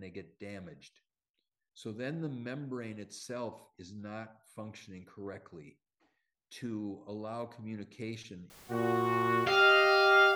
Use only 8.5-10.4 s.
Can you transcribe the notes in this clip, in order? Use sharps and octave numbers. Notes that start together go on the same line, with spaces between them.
A#2 F#4
G4 D#5 F5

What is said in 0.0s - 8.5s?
they get damaged. So then the membrane itself is not functioning correctly to allow communication